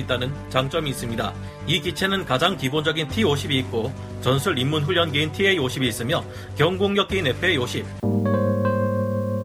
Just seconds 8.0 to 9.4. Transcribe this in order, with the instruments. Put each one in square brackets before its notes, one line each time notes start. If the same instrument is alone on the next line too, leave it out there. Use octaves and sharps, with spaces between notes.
[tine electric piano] G#2 G3 A#3
C#5
C5
C5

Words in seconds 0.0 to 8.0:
있다는 장점이 있습니다. 이 기체는 가장 기본적인 T-50이 있고 전술 입문 훈련기인 TA-50 이 있으며 경공격기인 FA-50,